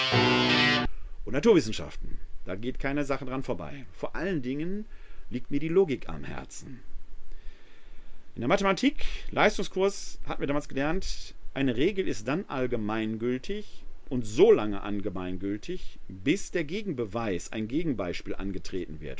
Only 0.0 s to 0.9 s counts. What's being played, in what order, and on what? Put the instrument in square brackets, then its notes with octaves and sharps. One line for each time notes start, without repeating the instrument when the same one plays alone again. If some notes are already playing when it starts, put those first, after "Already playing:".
Already playing: [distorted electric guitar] C3
[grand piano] B1 B2 G3 B3
[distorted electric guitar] D#3
D3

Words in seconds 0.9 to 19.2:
und Naturwissenschaften. Da geht keine Sache dran vorbei. Vor allen Dingen liegt mir die Logik am Herzen. In der Mathematik, Leistungskurs, hatten wir damals gelernt, eine Regel ist dann allgemeingültig, und so lange allgemeingültig, bis der Gegenbeweis, ein Gegenbeispiel angetreten wird.